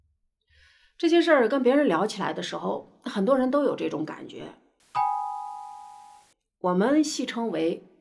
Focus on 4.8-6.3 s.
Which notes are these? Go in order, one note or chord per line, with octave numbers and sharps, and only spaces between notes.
G5 G#5 B5 D#6